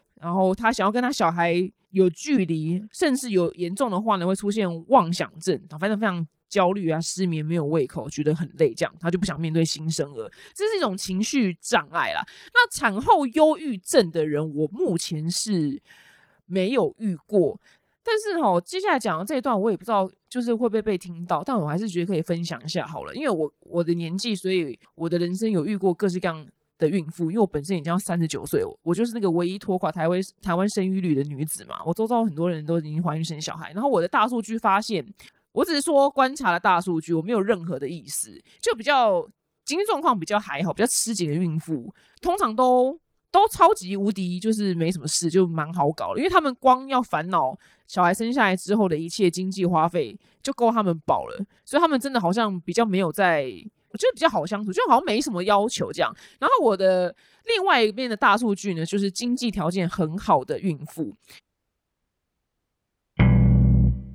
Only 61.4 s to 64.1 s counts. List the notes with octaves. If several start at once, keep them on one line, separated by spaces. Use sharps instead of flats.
B1 E3 G3